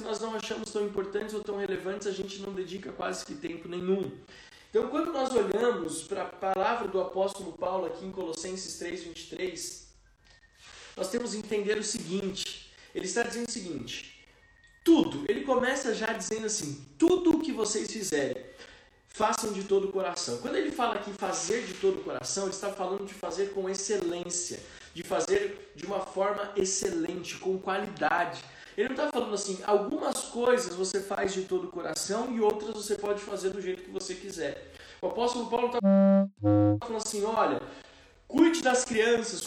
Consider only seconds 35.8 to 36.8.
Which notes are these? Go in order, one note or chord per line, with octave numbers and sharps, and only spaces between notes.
G3
G#2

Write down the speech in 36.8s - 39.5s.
falando assim, olha, cuide das crianças,